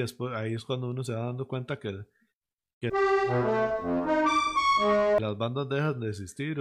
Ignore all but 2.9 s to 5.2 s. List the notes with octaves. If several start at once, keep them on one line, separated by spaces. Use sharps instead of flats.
G4
B2
A3
F2
D#4
D6
C#6
G#3